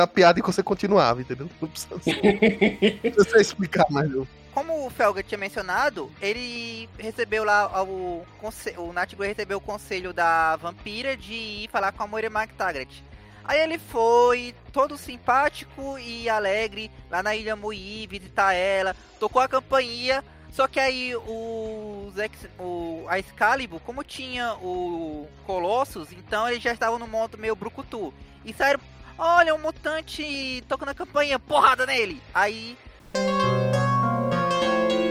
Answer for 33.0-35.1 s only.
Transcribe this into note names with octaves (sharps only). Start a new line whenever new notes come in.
G3 C5
C#5
B2 C5
B2 C#5
A#3
F3 C#5
C5
A2 C#5
A2 C#5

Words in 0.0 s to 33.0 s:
uma piada e você continuava, entendeu? Não precisa, ser... explicar mais, não. Como o Felga tinha mencionado, ele recebeu lá o, o Nightgrey recebeu o conselho da vampira de ir falar com a Moira McTaggart. Aí ele foi, todo simpático e alegre, lá na Ilha Mui, visitar ela, tocou a campainha, só que aí o, o a Excalibur, como tinha o Colossus, então eles já estavam no modo meio brucutu. E saíram, olha, um mutante tocando a campainha, porrada nele! Aí